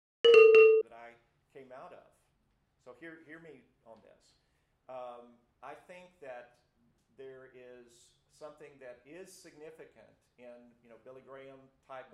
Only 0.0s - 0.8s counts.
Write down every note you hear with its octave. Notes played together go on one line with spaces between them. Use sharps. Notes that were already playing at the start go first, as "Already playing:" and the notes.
A#4
A4
A4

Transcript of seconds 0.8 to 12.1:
that I came out of. So hear, hear me on this. Um, I think that there is something that is significant in you know Billy Graham type